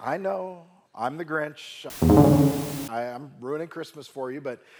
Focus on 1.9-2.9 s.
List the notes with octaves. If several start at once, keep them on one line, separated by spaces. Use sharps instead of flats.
E2
G#2
D3
C#3